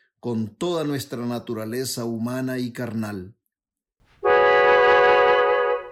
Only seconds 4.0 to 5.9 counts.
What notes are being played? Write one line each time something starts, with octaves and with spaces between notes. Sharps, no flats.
F#4 G#4 B4 C#5